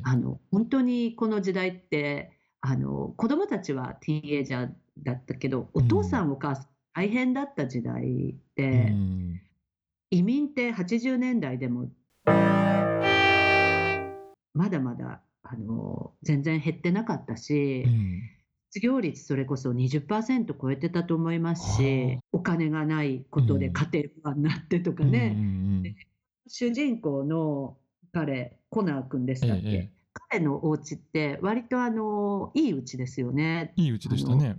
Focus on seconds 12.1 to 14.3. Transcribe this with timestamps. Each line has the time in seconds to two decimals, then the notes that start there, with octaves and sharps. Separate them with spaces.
12.27 A1 G3
13.03 F#2 G4